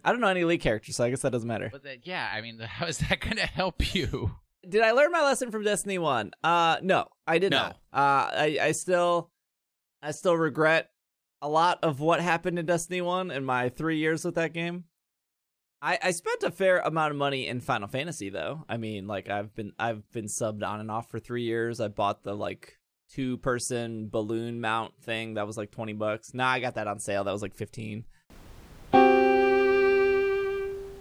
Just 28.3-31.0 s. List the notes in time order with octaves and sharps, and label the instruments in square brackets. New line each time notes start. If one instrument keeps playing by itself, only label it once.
[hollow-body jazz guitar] C4 F#4 [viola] G4 [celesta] G5